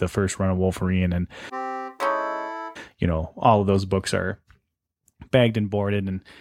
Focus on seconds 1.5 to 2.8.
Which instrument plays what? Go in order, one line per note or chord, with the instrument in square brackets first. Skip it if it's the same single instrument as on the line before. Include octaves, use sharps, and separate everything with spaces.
[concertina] C4 G4
[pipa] G#3 C#4 D#4 [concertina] E4 A4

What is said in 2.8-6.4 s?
you know all of those books are bagged and boarded and